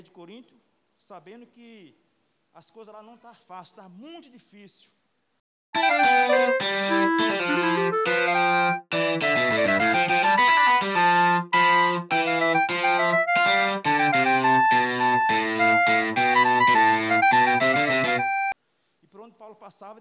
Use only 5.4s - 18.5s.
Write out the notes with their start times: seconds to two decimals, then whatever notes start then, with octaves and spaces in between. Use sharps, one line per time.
5.75 E4 A5
5.82 G5
5.89 D4 F5
5.99 G5
6.04 B3
6.29 D5
6.32 C5
6.47 C5
6.61 G3
6.90 E4
7.20 A3
7.30 G3
7.40 F3
7.49 D4
7.56 F4
7.63 E4
7.77 G4
7.92 A4
8.06 F3 B4
8.27 F5
8.35 G5
8.93 E3 D5
9.22 D3 E5
9.37 B2
9.52 A2
9.57 D5
9.65 G2 E5
9.79 A2 F5
9.94 F3 G5
10.09 F3 G5
10.23 G3 A5
10.37 B3 B5
10.48 E4
10.57 D4
10.67 B3
10.82 G3
10.95 F3 A5
11.53 F3 B5
12.11 E3 G5
12.27 F5
12.41 E5
12.55 G5
12.70 F3
12.84 G5
12.99 E5
13.12 E5
13.27 F5
13.37 F4
13.46 G3
13.86 D3 A5
13.99 G5
14.12 C3 F5
14.25 G5
14.44 A5
14.72 B2
15.00 A5
15.30 A2
15.59 F5
15.88 A2
16.16 B2 G5
16.35 B5
16.45 A5
16.60 B5
16.68 B2
16.74 A2 A5
17.10 F5
17.22 G5
17.32 B2 A5
17.47 G5
17.61 C3 E5
17.74 D3 F5
17.87 C3 E5
18.04 B2 F5
18.19 G5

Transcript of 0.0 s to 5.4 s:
de Corinto, sabendo que as coisas lá não estavam fáceis, estava muito difícil.